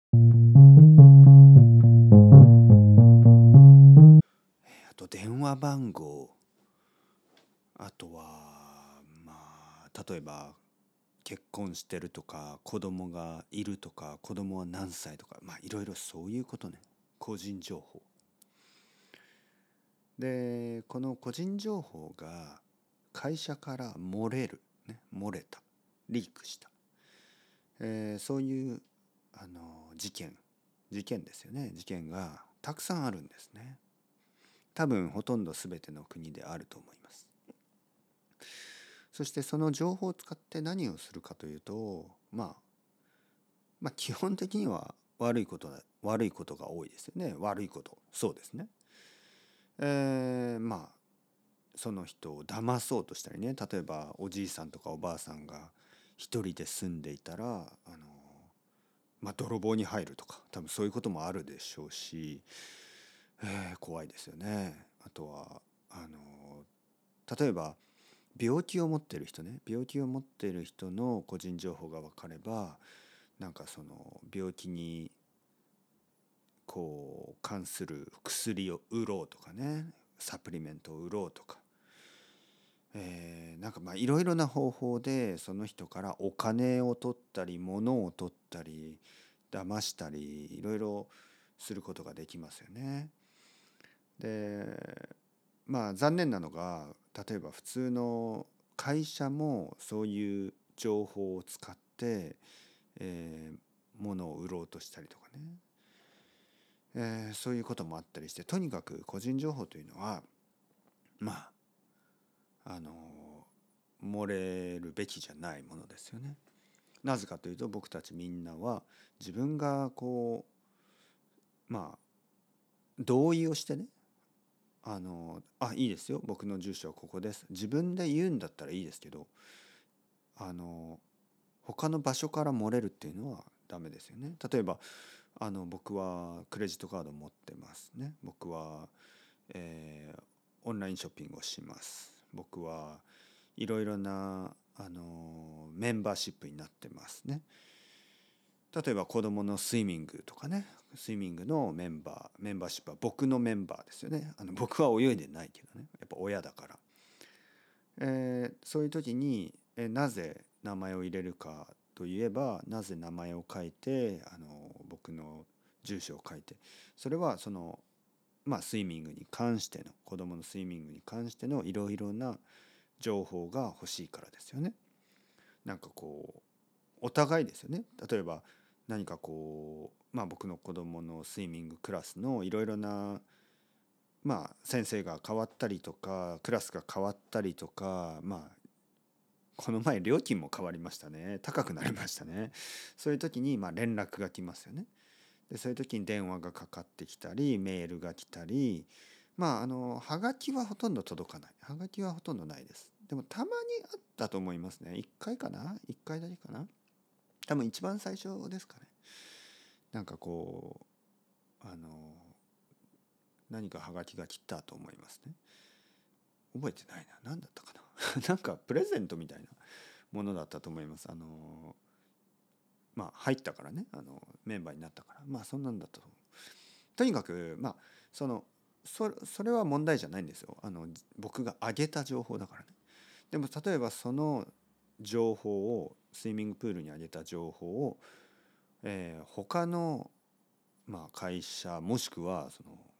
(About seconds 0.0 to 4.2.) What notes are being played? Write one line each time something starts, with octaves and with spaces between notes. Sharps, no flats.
A#2
A#2
C#3
D#3
C#3
C#3
A#2
A#2
G#2
C#3
A#2
G#2
A#2
A#2
C#3
D#3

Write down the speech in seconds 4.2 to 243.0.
あと電話番号あとは例えば結婚してるとか子供がいるとか子供は何歳とかまあいろいろそういうことね。個人情報。でこの個人情報が会社から漏れる、ね、漏れた。リークした、えー、そういうあの事件。事件ですよね。事件がたくさんあるんですね。多分ほとんど全ての国であると思います。そしてその情報を使って何をするかというと、まあ、まあ基本的には悪いことだ悪いことが多いですよね悪いことそうですね。えー、まあその人を騙そうとしたりね例えばおじいさんとかおばあさんが一人で住んでいたらあの、まあ、泥棒に入るとか多分そういうこともあるでしょうし、えー、怖いですよね。あとはあの例えば病気を持ってる人ね病気を持ってる人の個人情報が分かればなんかその病気にこう関する薬を売ろうとかねサプリメントを売ろうとか、えー、なんかまあいろいろな方法でその人からお金を取ったり物を取ったり騙したりいろいろすることができますよね。でまあ残念なのが例えば普通の会社もそういう情報を使って、えー、物を売ろうとしたりとかね、えー、そういうこともあったりしてとにかく個人情報というのはまああの漏れるべきじゃないものですよね。なぜかというと僕たちみんなは自分がこうまあ同意をしてねあのあいいですよ。僕の住所はここです。自分で言うんだったらいいですけどあの他の場所から漏れるっていうのはダメですよね。例えばあの僕はクレジットカード持ってますね。僕は、えー、オンラインショッピングをします。僕はいろいろなあのメンバーシップになってますね。例えば子どものスイミングとかねスイミングのメンバーメンバーシップは僕のメンバーですよね。あの僕は泳いでないけどねやっぱ親だから、えー、そういう時に、えなぜ名前を入れるかといえばなぜ名前を書いてあの僕の住所を書いてそれはそのまあスイミングに関しての子どものスイミングに関してのいろいろな情報が欲しいからですよね。なんかこうお互いですよね。例えば何かこうまあ僕の子供のスイミングクラスのいろいろなまあ先生が変わったりとかクラスが変わったりとかまあこの前料金も変わりましたね。高くなりましたね。そういう時にま連絡が来ますよね。でそういう時に電話がかかってきたりメールが来たりまああのはがきはほとんど届かない。はがきはほとんどないです。でもたまにあったと思いますね。1回かな？1回だけかな？多分一番最初ですかね。なんかこうあの何かはがきが来たと思いますね。覚えてないな。何だったかな。なんかプレゼントみたいなものだったと思います。あのまあ入ったからね。あのメンバーになったから。まあそんなんだと。とにかくまあそのそそれは問題じゃないんですよ。あの僕が上げた情報だからね。でも例えばその情報をスイミングプールに上げた情報を、えー、他の、まあ、会社もしくはその